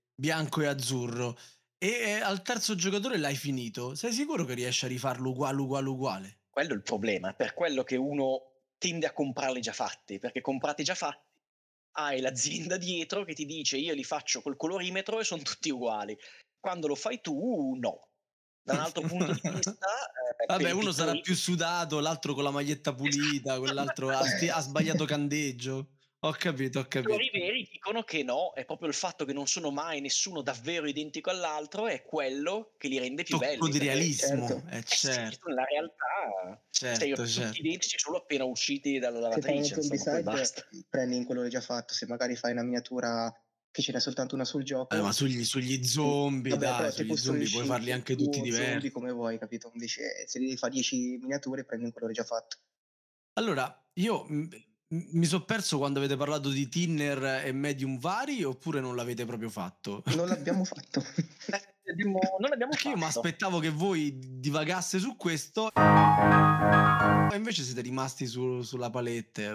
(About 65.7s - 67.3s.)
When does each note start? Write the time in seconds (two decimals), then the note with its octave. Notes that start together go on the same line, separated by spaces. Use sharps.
65.76 G#2 D#3 A#5 D#6
65.96 G#5 C#6
66.18 G#2 D#3
66.32 D#6 G#6
66.59 G#2 D#3
66.72 D#6 G#6
66.86 C#6 F6
66.99 G#2 D#3 C#6 F6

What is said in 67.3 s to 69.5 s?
e invece siete rimasti su, sulla palette,